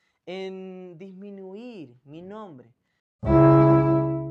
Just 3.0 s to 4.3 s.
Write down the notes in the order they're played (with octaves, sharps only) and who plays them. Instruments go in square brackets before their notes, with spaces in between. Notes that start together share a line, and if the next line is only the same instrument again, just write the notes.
[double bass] C#2 E4